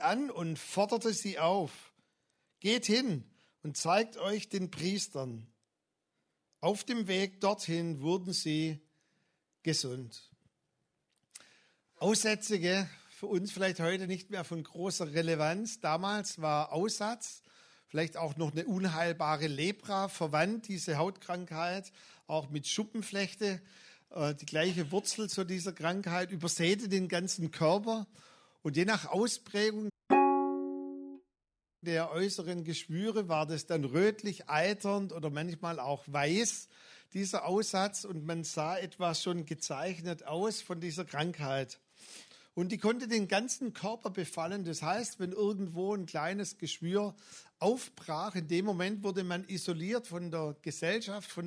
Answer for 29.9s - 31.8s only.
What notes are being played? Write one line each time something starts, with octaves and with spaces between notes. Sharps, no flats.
C#4 F#4 G#5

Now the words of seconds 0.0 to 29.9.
an und forderte sie auf. Geht hin und zeigt euch den Priestern. Auf dem Weg dorthin wurden sie gesund. Aussätzige für uns vielleicht heute nicht mehr von großer Relevanz. Damals war Aussatz vielleicht auch noch eine unheilbare Lepra verwandt, diese Hautkrankheit, auch mit Schuppenflechte, äh, die gleiche Wurzel zu dieser Krankheit, übersäte den ganzen Körper. Und je nach Ausprägung